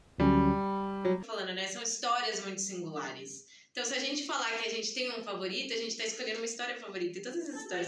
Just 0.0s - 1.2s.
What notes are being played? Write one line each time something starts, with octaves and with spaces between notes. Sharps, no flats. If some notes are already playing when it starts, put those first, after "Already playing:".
D2 D3 F#3 G3 C#4 F#4
F#3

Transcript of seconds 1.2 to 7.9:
falando, né? São histórias muito singulares. Então, se a gente falar que a gente tem um favorito, a gente tá escolhendo uma história favorita. E todas as histórias